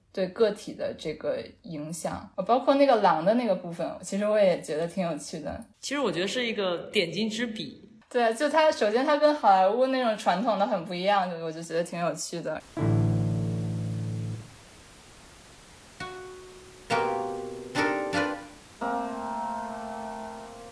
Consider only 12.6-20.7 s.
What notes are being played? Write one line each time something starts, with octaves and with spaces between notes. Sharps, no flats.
A1 D3 E4
F#4
B2 A#3 C4 F#4 G4 A#4
C4 D4 D#4 G4 A4 A#4
D4 F4 G4 B4 D5
A3 A#3 C4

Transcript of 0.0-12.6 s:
对个体的这个影响，包括那个狼的那个部分，其实我也觉得挺有趣的。其实我觉得是一个点睛之笔。对，就它首先它跟好莱坞那种传统的很不一样，就我就觉得挺有趣的。